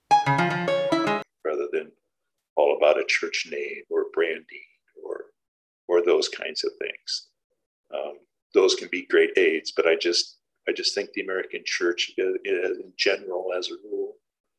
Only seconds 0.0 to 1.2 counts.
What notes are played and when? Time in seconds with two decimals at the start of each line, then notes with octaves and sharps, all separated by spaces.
0.11 G#5
0.26 C#3
0.38 F3
0.50 F3
0.68 C#5
0.92 E4
1.07 G#3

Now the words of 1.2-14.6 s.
rather than all about a church name or branding or those kinds of things. Um, those can be great aids, but I just I just think the American church, in general, as a rule,